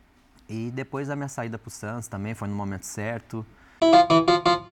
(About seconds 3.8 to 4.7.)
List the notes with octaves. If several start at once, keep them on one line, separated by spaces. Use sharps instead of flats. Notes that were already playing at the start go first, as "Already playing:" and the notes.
E4
F3 F4
E3 E4
F3 F4
F3 F4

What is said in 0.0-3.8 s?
E depois da minha saída para o Santos também foi no momento certo.